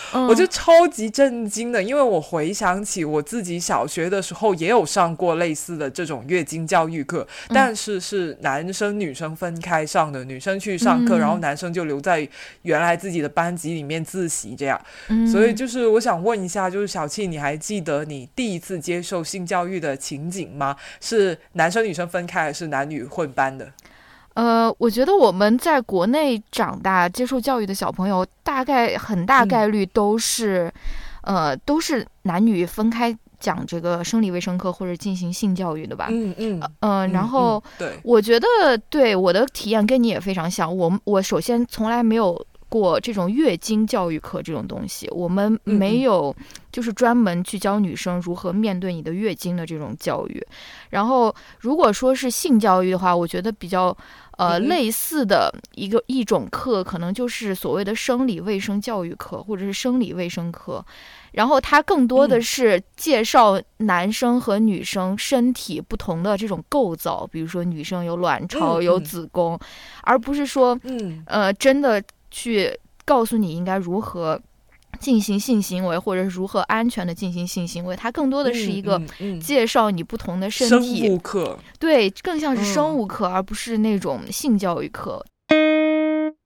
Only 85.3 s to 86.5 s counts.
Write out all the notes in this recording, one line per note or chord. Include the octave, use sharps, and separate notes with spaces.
D#4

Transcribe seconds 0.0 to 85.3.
我就超级震惊的，因为我回想起我自己小学的时候也有上过类。似的这种月经教育课，但是是男生女生分开上的，女生去上课，然后男生就留在原来自己的班级里面自习这样。所以就是我想问一下，就是小庆，你还记得你第一次接受性教育的情景吗？是男生女生分开，还是男女混班的？呃，我觉得我们在国内长大接受教育的小朋友，大概很大概率都是，呃，都是男女分开。讲这个生理卫生课或者进行性教育的吧，嗯嗯嗯，然后对，我觉得对我的体验跟你也非常像。我我首先从来没有过这种月经教育课这种东西，我们没有就是专门去教女生如何面对你的月经的这种教育。然后如果说是性教育的话，我觉得比较呃类似的一个一种课，可能就是所谓的生理卫生教育课或者是生理卫生课。然后它更多的是介绍男生和女生身体不同的这种构造，比如说女生有卵巢、有子宫，而不是说，呃，真的去告诉你应该如何。进行性行为，或者是如何安全的进行性行为，它更多的是一个介绍你不同的身体。生物课对，更像是生物课，而不是那种性教育课。